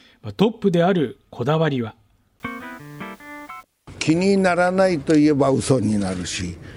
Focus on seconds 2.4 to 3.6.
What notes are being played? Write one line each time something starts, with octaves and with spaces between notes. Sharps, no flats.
A#3 C4 C5 C#6
B3 C4 E4 B4
D3
G3 A#3 E4 A4
D4
F#5 C6 E6